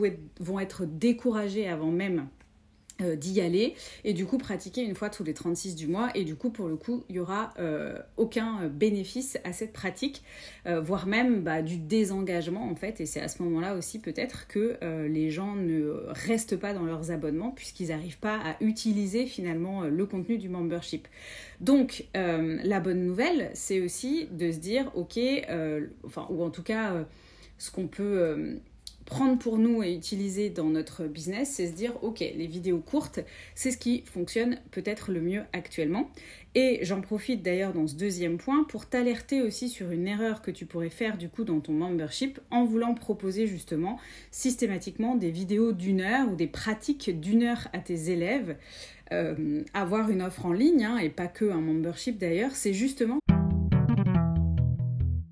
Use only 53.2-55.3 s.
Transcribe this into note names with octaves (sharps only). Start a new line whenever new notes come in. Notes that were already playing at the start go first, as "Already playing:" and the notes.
E2 E3 G3
E2
B2 D3 F#3
A#3
B2 G3
F#3
E2 E3
E2
B2
B2
E2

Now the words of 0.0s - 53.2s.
vont être découragés avant même d'y aller et du coup pratiquer une fois tous les 36 du mois. Et du coup pour le coup il y aura euh, aucun bénéfice à cette pratique euh, voire même bah, du désengagement en fait. Et c'est à ce moment là aussi peut-être que les gens ne restent pas dans leurs abonnements puisqu'ils n'arrivent pas à utiliser finalement le contenu du membership. Donc la bonne nouvelle c'est aussi de se dire ok enfin ou en tout cas ce qu'on peut prendre pour nous et utiliser dans notre business, c'est se dire, ok, les vidéos courtes, c'est ce qui fonctionne peut-être le mieux actuellement. Et j'en profite d'ailleurs dans ce deuxième point pour t'alerter aussi sur une erreur que tu pourrais faire du coup dans ton membership en voulant proposer justement systématiquement des vidéos d'une heure ou des pratiques d'une heure à tes élèves. Euh, avoir une offre en ligne, hein, et pas que un membership d'ailleurs, c'est justement